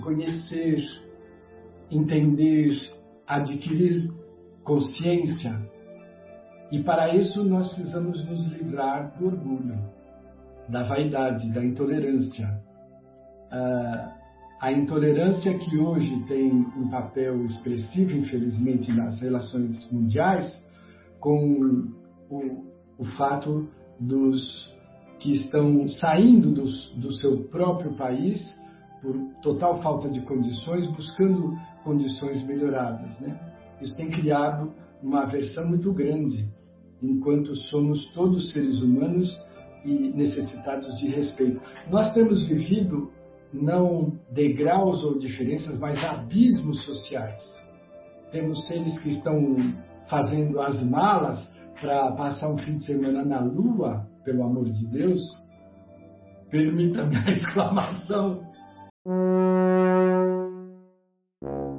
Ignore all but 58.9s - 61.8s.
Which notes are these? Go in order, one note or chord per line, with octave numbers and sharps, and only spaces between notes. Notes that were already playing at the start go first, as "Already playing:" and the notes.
F#3
C#2